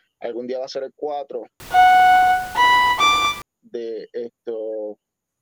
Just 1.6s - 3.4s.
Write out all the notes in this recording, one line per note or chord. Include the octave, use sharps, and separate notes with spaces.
F#5
B5
D6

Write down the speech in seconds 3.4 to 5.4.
de esto.